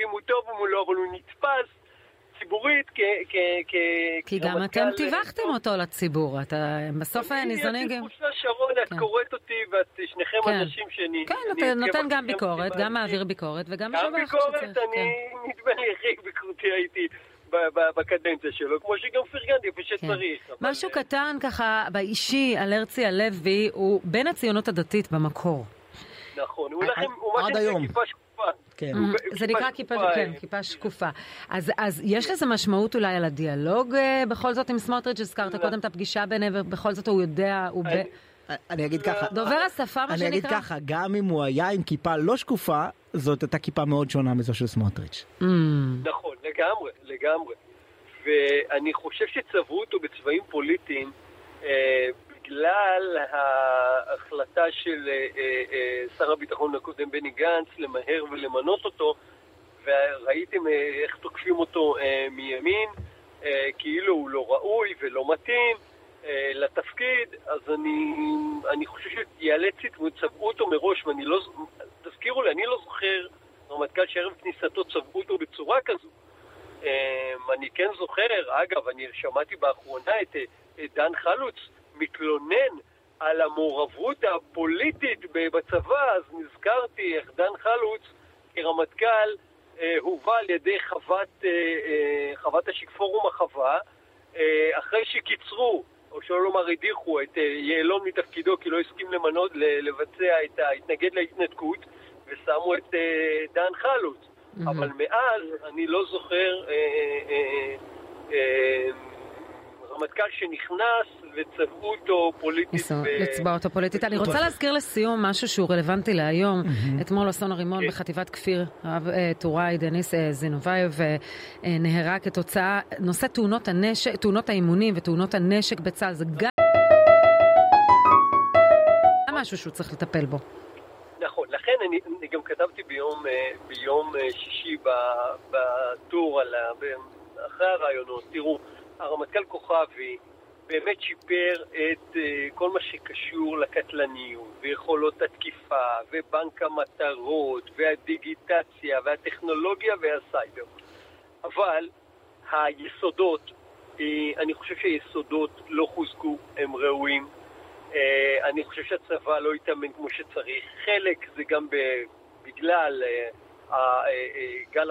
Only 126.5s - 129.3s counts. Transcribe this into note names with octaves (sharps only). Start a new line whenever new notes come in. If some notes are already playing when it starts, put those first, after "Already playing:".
E5
E5
D#5
E5
E5
E5
F#5
G#5
B5
D#6
C#6
C#6
E5
D#5
E5
F#5